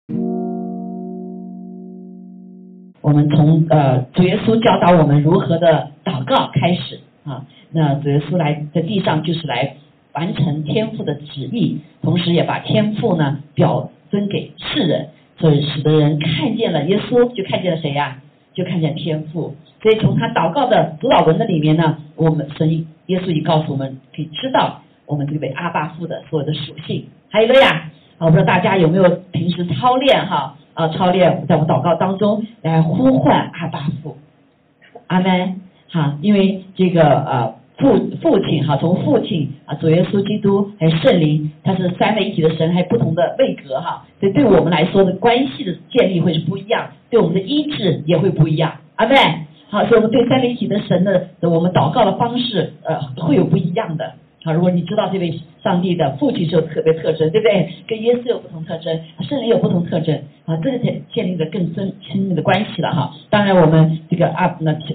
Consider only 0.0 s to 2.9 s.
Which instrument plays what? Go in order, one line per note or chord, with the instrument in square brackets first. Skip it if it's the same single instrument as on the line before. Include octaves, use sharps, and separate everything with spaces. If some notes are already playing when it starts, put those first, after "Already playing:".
[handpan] F#3 A#3 D#4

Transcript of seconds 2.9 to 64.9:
我们从呃主耶稣教导我们如何的祷告开始啊。那主耶稣来在地上就是来完成天父的旨意，同时也把天父呢表征给世人，所以使得人看见了耶稣，就看见了谁呀？就看见天父。所以从他祷告的主导文的里面呢，我们神耶稣已告诉我们，可以知道我们这位阿巴父的所有的属性。还有个呀，我不知道大家有没有平时操练哈啊，操练在我祷告当中来呼唤阿巴父，阿门。好，因为这个呃。父父亲哈，从父亲啊，主耶稣基督还有圣灵，他是三位一体的神，还有不同的位格哈，所以对我们来说的关系的建立会是不一样，对我们的医治也会不一样，阿妹，好，所以我们对三位一体的神的我们祷告的方式呃会有不一样的，好，如果你知道这位上帝的父亲是有特别特征，对不对？跟耶稣有不同特征，圣灵有不同特征啊，这个建建立的更深亲密的关系了哈。当然我们这个啊那